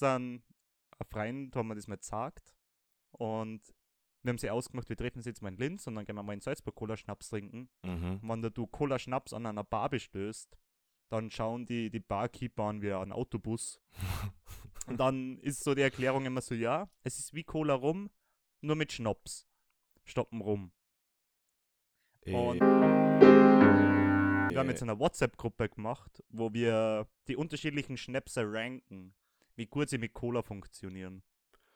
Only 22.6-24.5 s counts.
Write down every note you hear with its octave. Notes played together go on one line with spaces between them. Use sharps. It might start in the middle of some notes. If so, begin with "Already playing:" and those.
Already playing: D#3 G#3 C4 G4
D#3
G#3 C4 G4
G2